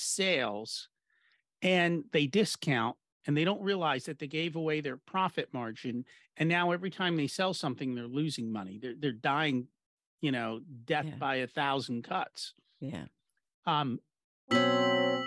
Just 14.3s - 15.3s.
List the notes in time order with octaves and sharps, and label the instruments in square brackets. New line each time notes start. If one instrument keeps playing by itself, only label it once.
[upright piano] B2 [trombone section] F#3 C4 [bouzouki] C#4 C5 [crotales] E6 B6 F#7